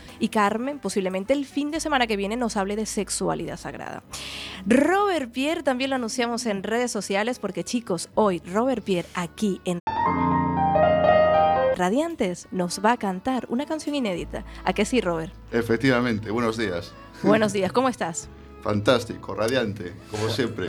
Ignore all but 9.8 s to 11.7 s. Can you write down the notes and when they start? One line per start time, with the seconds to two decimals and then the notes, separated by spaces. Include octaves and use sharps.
9.87 A5
9.96 A#5
10.06 F2 D3 C6
10.31 A#5
10.57 G5
10.75 D#5
10.83 F5
11.04 D#5
11.08 F5
11.34 G5
11.56 C5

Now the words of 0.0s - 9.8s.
Y Carmen, posiblemente el fin de semana que viene, nos hable de sexualidad sagrada. Robert Pierre también lo anunciamos en redes sociales porque chicos, hoy Robert Pierre aquí en